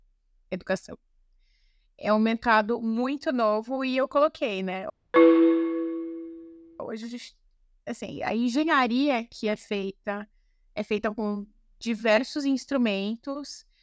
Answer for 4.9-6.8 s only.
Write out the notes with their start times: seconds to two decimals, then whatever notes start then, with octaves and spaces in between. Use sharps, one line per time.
5.14 E4 B4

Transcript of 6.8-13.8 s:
Hoje, assim, a engenharia que é feita é feita com diversos instrumentos,